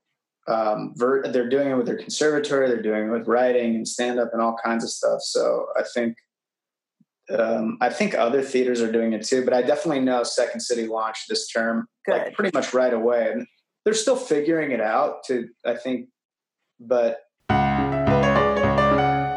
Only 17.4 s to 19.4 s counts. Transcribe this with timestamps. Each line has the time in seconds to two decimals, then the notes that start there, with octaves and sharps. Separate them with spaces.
17.49 C#2 F#5
17.78 C#3
17.92 E5
18.07 C#2 B4
18.23 C#5
18.35 G#3 D5
18.57 C#5
18.63 C#2
18.78 D5
18.91 C#3
18.98 F#5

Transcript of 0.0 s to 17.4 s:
Um, ver- they're doing it with their conservatory. They're doing it with writing and stand up and all kinds of stuff. So I think um, I think other theaters are doing it too. But I definitely know Second City launched this term Good. like pretty much right away, and they're still figuring it out. To I think, but